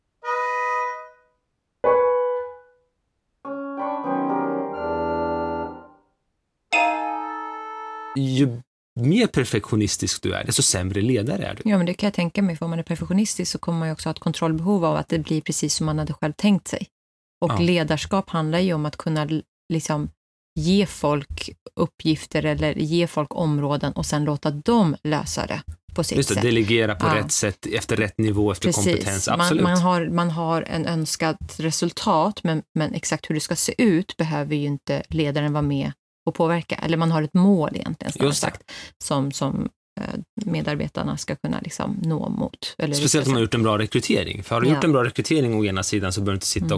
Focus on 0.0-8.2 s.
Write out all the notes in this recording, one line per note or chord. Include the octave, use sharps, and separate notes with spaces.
B4 D#5
B4 G#5 C#6
C#4
D4 G5 B5 C#6
D#3 F#3 B3 C#4 C5 G5
G3 A#4
E2 D4 F6
D#4 A4 D#5 F5 G#5 D#7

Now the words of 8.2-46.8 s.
ju mer perfektionistisk du är, desto sämre ledare är du. Ja, men det kan jag tänka mig, för om man är perfektionistisk så kommer man ju också ha ett kontrollbehov av att det blir precis som man hade själv tänkt sig. Och Ja. ledarskap handlar ju om att kunna liksom ge folk uppgifter eller ge folk områden och sen låta dem lösa det på sitt Just det, sätt. delegera på Ja. rätt sätt, efter rätt nivå, efter kompetens. Man, Absolut. man, har, man har en önskat resultat, men, men exakt hur det ska se ut behöver ju inte ledaren vara med och påverka. Eller man har ett mål egentligen, snarare sagt, som, som eh, medarbetarna ska kunna liksom nå mot. Eller Speciellt om man har gjort en bra rekrytering. För har du Ja. gjort en bra rekrytering å ena sidan så behöver du inte sitta Mm.